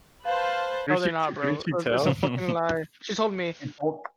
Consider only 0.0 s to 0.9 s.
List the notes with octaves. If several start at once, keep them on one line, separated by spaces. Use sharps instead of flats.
B4 C5 F5 A5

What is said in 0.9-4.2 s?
No, they're not, who bro. did she That's a fucking lie. She told me. She told,